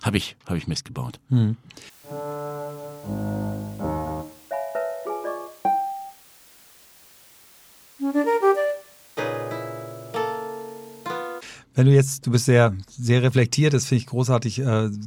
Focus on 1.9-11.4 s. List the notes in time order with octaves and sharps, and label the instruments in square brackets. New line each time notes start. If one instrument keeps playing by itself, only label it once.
[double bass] D3
G#1
D#2
[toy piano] C#5 E5 F5 G#5 B5
A#4 B4 C#5 E5 A5
F4 G#4 B4 G#5
F4 D5 D#5 C#6 D6
[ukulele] G5
[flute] C#4
D4
A#4
G4
D5
[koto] A#2 C#3 D#4 G#4 B4
E4
A#3 A4
B3 F4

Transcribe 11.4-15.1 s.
Wenn du jetzt, du bist sehr, sehr reflektiert, das finde ich großartig, äh,